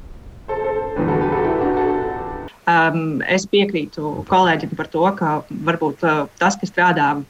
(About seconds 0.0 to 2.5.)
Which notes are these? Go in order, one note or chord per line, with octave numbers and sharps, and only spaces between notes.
A4 C5
A4 C5
E2 D3 G3 G4 B4
F#4 A4
G4 B4
F#4 A4
E4 G4
D4 F#4
F#4 A4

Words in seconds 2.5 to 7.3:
Um, es piekrītu kolēģim par to, ka varbūt uh, tas, kas strādā